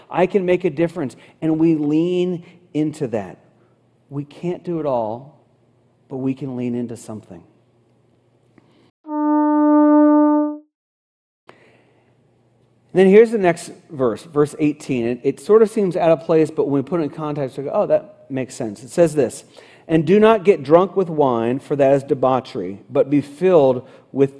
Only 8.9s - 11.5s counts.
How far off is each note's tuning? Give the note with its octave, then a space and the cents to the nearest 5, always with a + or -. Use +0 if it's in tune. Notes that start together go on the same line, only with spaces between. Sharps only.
D4 +30